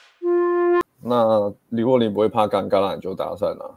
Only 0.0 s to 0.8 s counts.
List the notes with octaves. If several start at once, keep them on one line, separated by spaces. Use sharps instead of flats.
F4